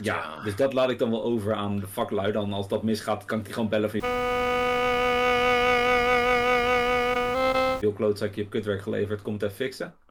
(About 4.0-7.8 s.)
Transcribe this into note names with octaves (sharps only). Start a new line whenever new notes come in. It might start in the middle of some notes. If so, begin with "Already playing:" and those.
B3
B3
C4
C4